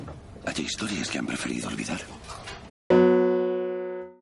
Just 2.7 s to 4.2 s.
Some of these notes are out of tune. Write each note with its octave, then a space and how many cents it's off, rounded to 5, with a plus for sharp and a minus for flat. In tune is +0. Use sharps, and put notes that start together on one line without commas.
F#3 -20 B3 +0